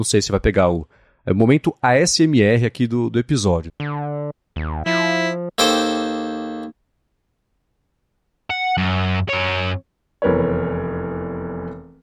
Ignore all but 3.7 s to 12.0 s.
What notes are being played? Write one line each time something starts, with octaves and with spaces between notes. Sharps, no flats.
D3
D#2
F3 E4
D#2 A4 C5 G5 D6
F#5
F#2
F#2 C#5
F1 E2 A#4 B4 C#5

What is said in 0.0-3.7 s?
sei se vai pegar o, é o momento ASMR aqui do, do episódio.